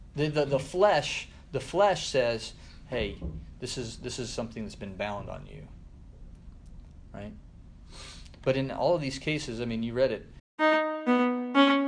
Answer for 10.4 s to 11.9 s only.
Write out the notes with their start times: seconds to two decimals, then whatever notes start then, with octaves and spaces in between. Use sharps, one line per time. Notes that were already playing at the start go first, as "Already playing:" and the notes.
10.60 D#4
11.07 B3
11.55 C#4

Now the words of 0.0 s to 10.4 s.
The, the, the flesh the flesh says, hey, this is this is something that's been bound on you. Right? But in all of these cases, I mean, you read it.